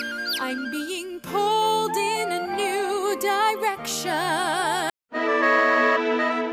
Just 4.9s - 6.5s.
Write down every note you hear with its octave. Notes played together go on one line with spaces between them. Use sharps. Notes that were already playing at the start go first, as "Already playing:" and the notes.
B3 E4 A4 D#5
D5
C#5 D#5
D#5
E5